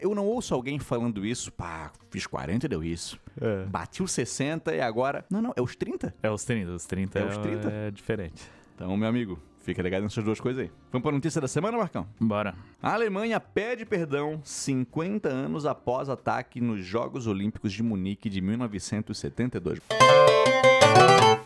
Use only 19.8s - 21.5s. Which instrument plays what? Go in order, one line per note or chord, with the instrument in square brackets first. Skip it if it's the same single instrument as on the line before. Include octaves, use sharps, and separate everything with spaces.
[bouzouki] A3
C5
D3
A3
C4
C4
A2 D4
E3 F#4
G4
A2 A4